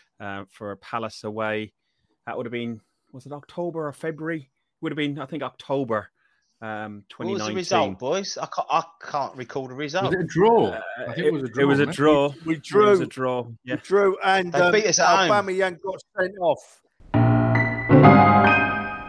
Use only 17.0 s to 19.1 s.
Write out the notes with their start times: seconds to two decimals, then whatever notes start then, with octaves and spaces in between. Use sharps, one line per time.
17.14 A#1
17.55 B6
17.89 B2 D3 C4
18.03 G#2 G3 F5 F#5 G#5 D#6
18.44 G6 D#7